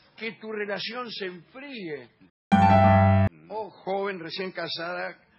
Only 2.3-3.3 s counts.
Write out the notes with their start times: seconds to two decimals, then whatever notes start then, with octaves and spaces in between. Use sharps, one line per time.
2.52 G2 G5
2.62 A5
2.70 E5 G5
2.84 G2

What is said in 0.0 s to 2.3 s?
que tu relación se enfríe.